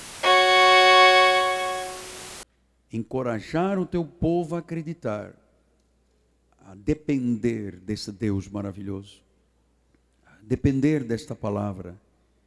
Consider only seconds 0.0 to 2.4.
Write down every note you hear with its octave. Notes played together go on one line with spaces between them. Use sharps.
F#4 C#5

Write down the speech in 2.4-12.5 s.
encorajar o teu povo a acreditar, a depender desse Deus maravilhoso, depender desta palavra